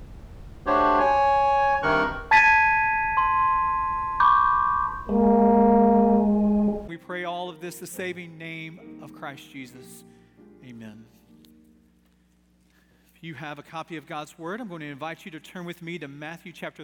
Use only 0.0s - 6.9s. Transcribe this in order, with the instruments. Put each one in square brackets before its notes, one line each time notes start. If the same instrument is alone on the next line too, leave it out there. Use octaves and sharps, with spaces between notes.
[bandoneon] A3 D4 F#4 G4 C5 C#5
C#5 G#5
G2 C3 D#3 A#4 C#6 F#6
[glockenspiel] A5 G#6 A6 B6 D#7
C6
B5 C#6 D6 G6
[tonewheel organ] G#3 [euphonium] A#3